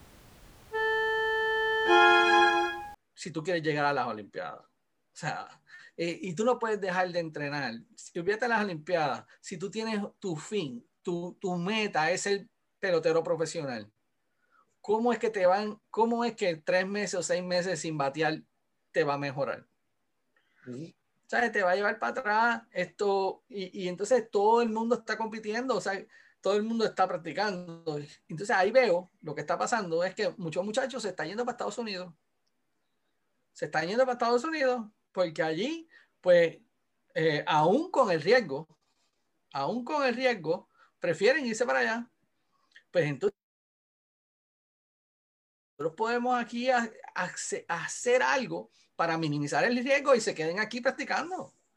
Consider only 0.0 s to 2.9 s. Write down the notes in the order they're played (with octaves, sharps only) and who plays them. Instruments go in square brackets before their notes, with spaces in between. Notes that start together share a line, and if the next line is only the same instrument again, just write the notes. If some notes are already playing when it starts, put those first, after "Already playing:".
[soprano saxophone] A4
[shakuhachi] F4 [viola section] G#5